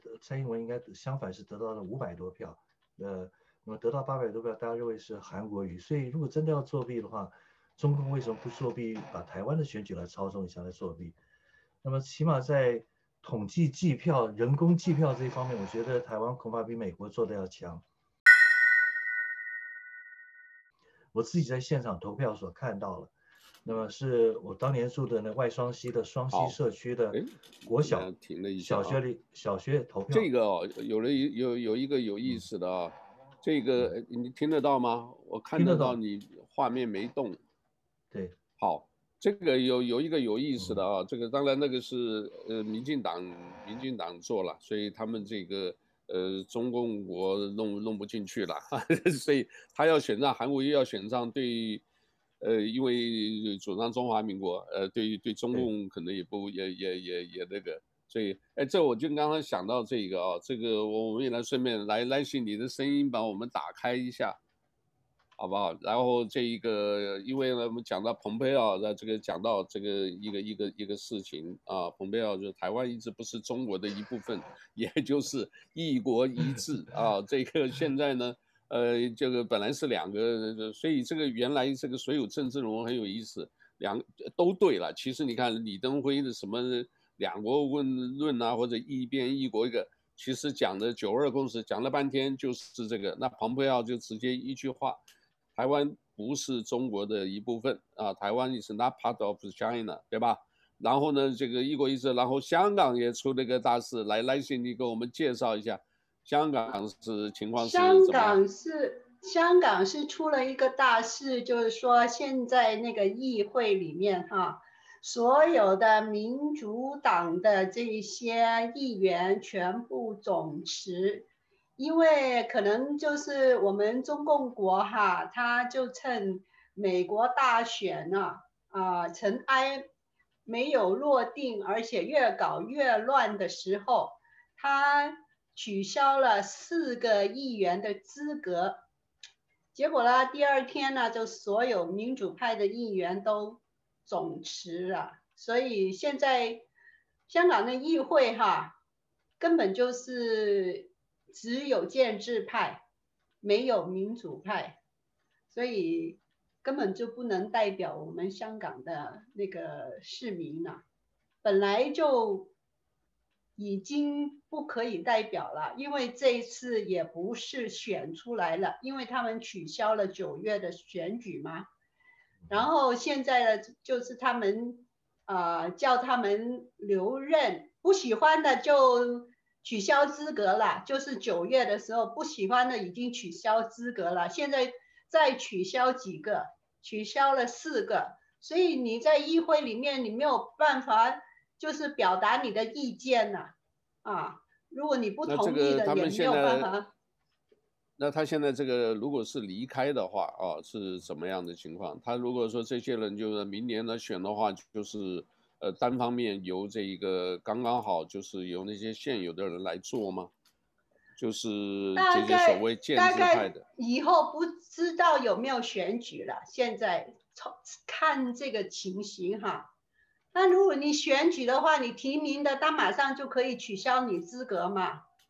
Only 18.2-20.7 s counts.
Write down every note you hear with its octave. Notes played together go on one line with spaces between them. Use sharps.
F#6 A#6 B6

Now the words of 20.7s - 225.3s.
我自己在现场投票所看到了，那么是我当年住的那外双溪的双溪社区的国小小学里小学投票。这个哦，有了有有一个有意思的啊，这个你听得到吗？我看得到你画面没动。对，好。这个有有一个有意思的啊，这个当然那个是呃民进党民进党做了，所以他们这个呃中共国弄弄不进去了，所以他要选上韩国又要选上对，呃因为主张中华民国，呃对于对中共可能也不也也也也那个，所以哎这我就刚刚想到这个啊，这个我我们也来顺便来来信你的声音把我们打开一下。好不好？然后这一个，因为呢，我们讲到蓬佩奥，那这个讲到这个一个一个一个事情啊，蓬佩奥就是台湾一直不是中国的一部分，也就是一国一制啊。这个现在呢，呃，这个本来是两个，所以这个原来这个所有政治人物很有意思，两都对了。其实你看李登辉的什么两国论论啊，或者一边一国一个，其实讲的九二共识讲了半天就是这个，那蓬佩奥就直接一句话。台湾不是中国的一部分啊，台湾是 not part of China，对吧？然后呢，这个一国一制，然后香港也出了个大事，来来，信你给我们介绍一下，香港是情况是香港是香港是出了一个大事，就是说现在那个议会里面哈，所有的民主党的这些议员全部总辞。因为可能就是我们中共国哈，他就趁美国大选呢，啊，尘埃没有落定，而且越搞越乱的时候，他取消了四个议员的资格，结果呢，第二天呢，就所有民主派的议员都总辞了，所以现在香港的议会哈，根本就是。只有建制派，没有民主派，所以根本就不能代表我们香港的那个市民了、本来就已经不可以代表了，因为这一次也不是选出来了，因为他们取消了九月的选举嘛。然后现在呢，就是他们啊、叫他们留任，不喜欢的就取消资格了。就是九月的时候，不喜欢的已经取消资格了，现在再取消几个，取消了四个，所以你在议会里面你没有办法。就是表达你的意见呐、啊，啊，如果你不同意的，也没有办法。那他现在这个如果是离开的话啊，是怎么样的情况？他如果说这些人就是明年呢选的话，就是呃单方面由这一个刚刚好就是由那些现有的人来做吗？就是这些所谓建制派的。以后不知道有没有选举了，现在从看这个情形哈。那如果你选举的话，你提名的，他马上就可以取消你资格嘛？